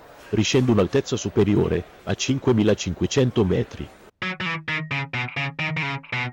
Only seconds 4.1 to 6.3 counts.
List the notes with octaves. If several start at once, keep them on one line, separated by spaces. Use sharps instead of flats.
F#3
F#3
E3
D#3
C#3
B2
C#3
D#3
D#3
C#3
B2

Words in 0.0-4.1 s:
riscende un'altezza superiore a 5500 metri